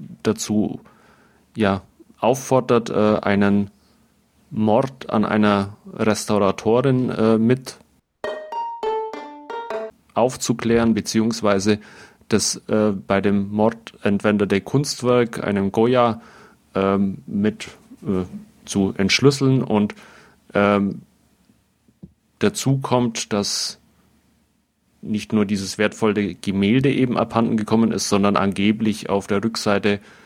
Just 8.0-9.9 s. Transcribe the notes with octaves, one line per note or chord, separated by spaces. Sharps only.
D#5
A#5
A4
D4
A#4
A3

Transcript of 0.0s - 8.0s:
dazu ja, auffordert, äh, einen Mord an einer Restauratorin äh, mit